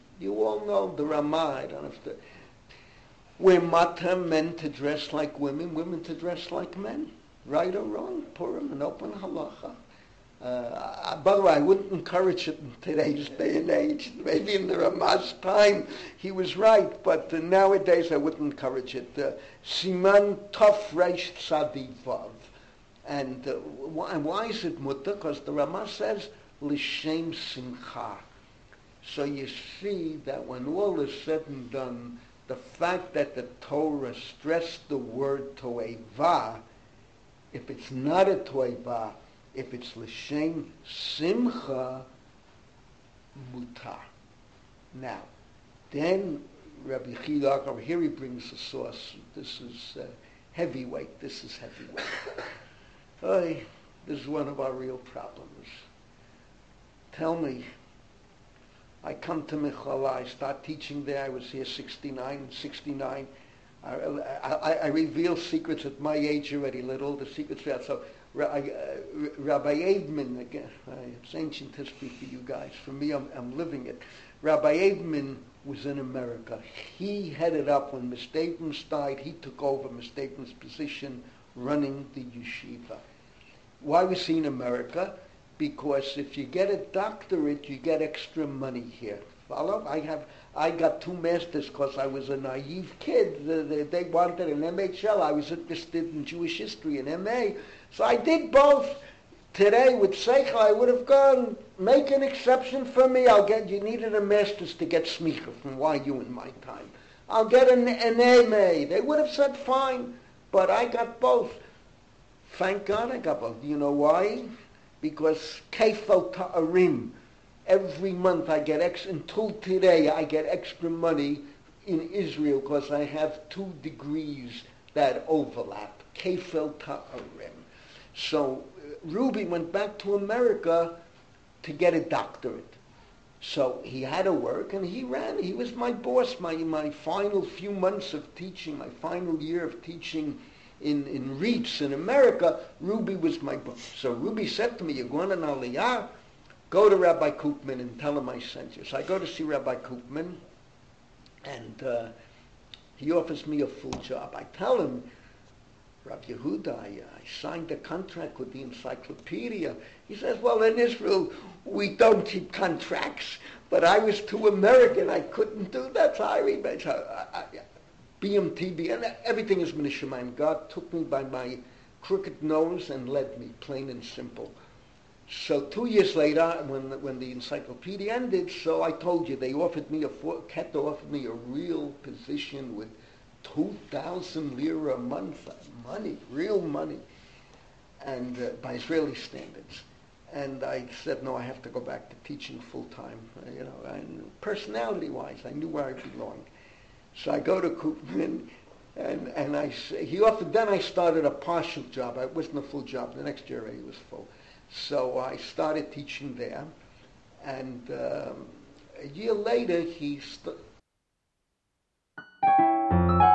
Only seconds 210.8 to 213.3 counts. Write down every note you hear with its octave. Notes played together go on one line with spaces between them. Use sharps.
F#6
C#5 G5
E4
F2
E6
C5 F#5 G#5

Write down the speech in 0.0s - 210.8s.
you all know the Ramah, I don't have to. Where mata men to dress like women, women to dress like men. Right or wrong, Purim, an open halacha. Uh, by the way, I wouldn't encourage it in today's day and age. Maybe in the Ramah's time he was right, but uh, nowadays I wouldn't encourage it. Uh, Siman Tov Reish Tzadivav. And, uh, why, why is it mutter? Because the Ramah says, l'shem simcha. So you see that when all is said and done, the fact that the Torah stressed the word toeva, if it's not a toeva, if it's l'shem simcha, mutar. Now, then Rabbi Chilak over here he brings the source. This is uh, heavyweight. This is heavyweight. Hey, this is one of our real problems. Tell me, I come to Michlala, I start teaching there, I was here 69, 69. I, I, I reveal secrets at my age already, little, the secrets there. So uh, Uh, Rabbi Eidman, again, it's ancient history for you guys. For me, I'm, I'm living it. Rabbi Eidman was in America. He headed up when Mistakens died. He took over Mistakens' position running the yeshiva. Why was he in America? Because if you get a doctorate, you get extra money here. Follow? I have, I got two masters because I was a naive kid. They wanted an MHL. I was interested in Jewish history and MA. So I did both. Today with Seichel, I would have gone, make an exception for me. I'll get, you needed a master's to get smicha from YU in my time. I'll get an, an. They would have said fine, but I got both. Thank God I got both. You know why? Because kefel ta'arim. Every month I get extra, until today I get extra money in Israel because I have two degrees that overlap. Kefel ta'arim. So uh, Ruby went back to America to get a doctorate. So he had to work and he ran. He was my boss, my, my final few months of teaching, my final year of teaching in, in RIETS in America, Ruby was my book. So Ruby said to me, you're going to Aliyah? Go to Rabbi Copperman and tell him I sent you. So I go to see Rabbi Copperman, and uh, he offers me a full job. I tell him, Rabbi Yehuda, I, uh, I, signed a contract with the encyclopedia. He says, well, in Israel, we don't keep contracts. But I was too American. I couldn't do that. So I, so I, I, BMTB, and everything is Minishemaim. God took me by my crooked nose and led me, plain and simple. So two years later, when when the encyclopedia ended, so I told you they offered me a Ket offered me a real position with two thousand lira a month, money, real money, and uh, by Israeli standards. And I said, no, I have to go back to teaching full time. You know, and personality-wise, I knew where I belonged. So I go to Copperman, and, and I he offered, then I started a partial job. It wasn't a full job. The next year it was full. So I started teaching there. And um, a year later, he st-